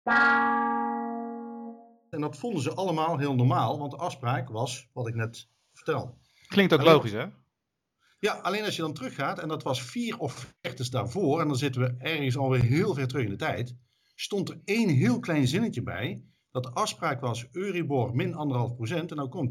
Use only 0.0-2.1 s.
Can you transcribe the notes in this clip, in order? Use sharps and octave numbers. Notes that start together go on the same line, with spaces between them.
A#3 C#4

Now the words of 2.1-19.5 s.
En dat vonden ze allemaal heel normaal, want de afspraak was wat ik net vertelde. Klinkt ook alleen, logisch, hè? Ja, alleen als je dan teruggaat, en dat was vier offertes daarvoor, en dan zitten we ergens alweer heel ver terug in de tijd, stond er één heel klein zinnetje bij, dat de afspraak was Euribor min 1,5%, en nou komt